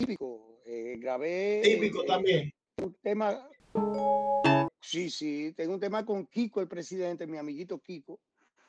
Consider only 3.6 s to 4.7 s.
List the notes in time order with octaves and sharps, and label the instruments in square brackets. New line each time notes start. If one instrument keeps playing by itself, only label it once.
[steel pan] G#3 A4
[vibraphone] C#5 G#5
[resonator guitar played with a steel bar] C#3 A5 [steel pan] E4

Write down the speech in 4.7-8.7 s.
sí, sí, tengo un tema con Kiko, el presidente, mi amiguito Kiko,